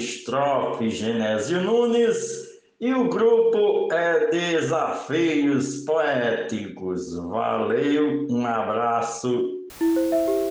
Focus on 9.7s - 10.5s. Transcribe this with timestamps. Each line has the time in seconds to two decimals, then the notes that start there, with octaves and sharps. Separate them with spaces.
9.81 E4
9.96 C5
10.12 E5
10.28 G4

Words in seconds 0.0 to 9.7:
estrofe Genésio Nunes e o grupo é Desafios Poéticos. Valeu, um abraço